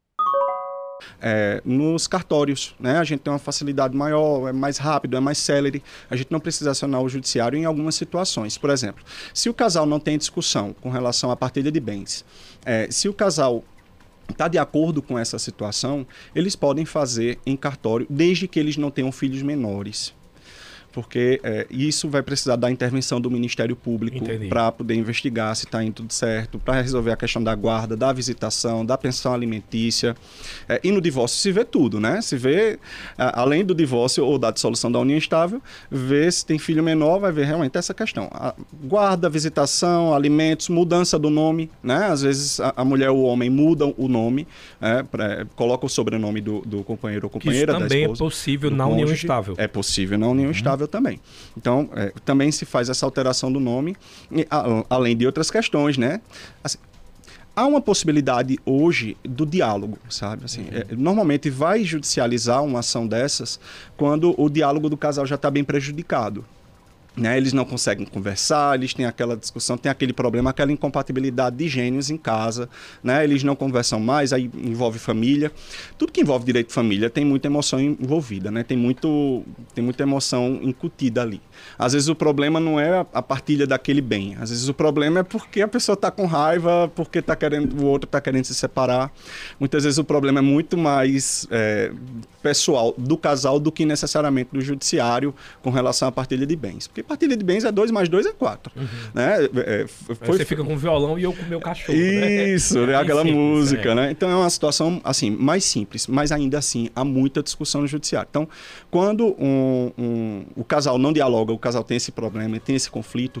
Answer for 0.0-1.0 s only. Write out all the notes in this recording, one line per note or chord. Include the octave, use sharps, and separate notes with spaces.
D#6
C#6
C#5
B5
F#5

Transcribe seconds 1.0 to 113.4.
é, nos cartórios. Né? A gente tem uma facilidade maior, é mais rápido, é mais célere. A gente não precisa acionar o judiciário em algumas situações. Por exemplo, se o casal não tem discussão com relação à partilha de bens. É, se o casal está de acordo com essa situação, eles podem fazer em cartório, desde que eles não tenham filhos menores porque é, isso vai precisar da intervenção do Ministério Público para poder investigar se está indo tudo certo, para resolver a questão da guarda, da visitação, da pensão alimentícia. É, e no divórcio se vê tudo, né? Se vê, a, além do divórcio ou da dissolução da união estável, vê se tem filho menor, vai ver realmente essa questão. A guarda, visitação, alimentos, mudança do nome, né? Às vezes a, a mulher ou o homem mudam o nome, é, pra, coloca o sobrenome do, do companheiro ou companheira isso também é possível na união estável. É possível na união uhum. estável também. Então, é, também se faz essa alteração do nome, e, a, além de outras questões, né? Assim, há uma possibilidade hoje do diálogo, sabe? Assim, uhum. é, normalmente vai judicializar uma ação dessas quando o diálogo do casal já está bem prejudicado. Né, eles não conseguem conversar, eles têm aquela discussão, tem aquele problema, aquela incompatibilidade de gênios em casa, né, eles não conversam mais, aí envolve família. Tudo que envolve direito de família tem muita emoção envolvida, né, tem, muito, tem muita emoção incutida ali. Às vezes o problema não é a partilha daquele bem, às vezes o problema é porque a pessoa está com raiva, porque tá querendo, o outro está querendo se separar. Muitas vezes o problema é muito mais é, pessoal do casal do que necessariamente do judiciário com relação à partilha de bens. Porque partilha de bens é 2 mais 2 é 4. Uhum. Né? É, é foi... Você fica com o violão e eu com o meu cachorro. Né? Isso, né? É aquela simples, música, é. né? Então é uma situação assim, mais simples, mas ainda assim há muita discussão no judiciário. Então, quando um, um, o casal não dialoga, o casal tem esse problema, tem esse conflito,